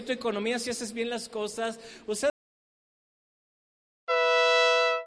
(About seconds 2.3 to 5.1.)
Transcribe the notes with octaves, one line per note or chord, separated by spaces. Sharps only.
B4 E5